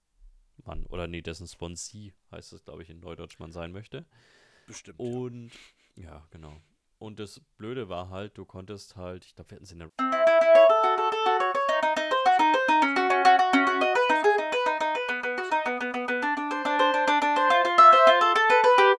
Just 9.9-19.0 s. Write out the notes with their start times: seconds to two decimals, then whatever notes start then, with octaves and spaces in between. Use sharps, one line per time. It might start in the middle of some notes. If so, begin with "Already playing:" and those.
9.99 C4
10.12 E4
10.27 E4
10.41 E4
10.55 C#5
10.69 A4
10.84 F#4
10.98 A4
11.12 A4
11.26 F#4
11.40 C#5
11.55 C#5
11.69 D#4
11.83 D#4
11.97 D#4
12.11 C5
12.26 F#4
12.39 D#4
12.54 C5
12.69 D#4
12.82 C#4
12.96 F#4
13.10 C#4
13.25 F#4
13.39 F#4
13.53 C#4
13.67 F#4
13.81 D#5
13.95 B4
14.09 D#4
14.24 G#4
14.38 D#4
14.52 B4
14.66 D#4
14.81 D#4
14.95 B4
15.09 B3
15.23 B3
15.38 F#4
15.52 D#4
15.66 B3
15.81 B3
15.94 B3
16.08 B3
16.22 D4
16.37 D4
16.51 C5
16.65 D4
16.79 C5
16.94 D4
17.08 D4
17.22 D4
17.36 C5
17.50 F4
17.65 F4
17.78 E5
17.93 C5
18.07 F4
18.21 A4
18.36 A4
18.50 B4
18.64 B4
18.78 G4